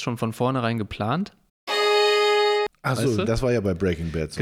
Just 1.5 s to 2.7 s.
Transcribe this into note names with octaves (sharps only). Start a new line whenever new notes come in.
G#4 D#5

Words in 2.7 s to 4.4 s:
Achso, das war ja bei Breaking Bad so.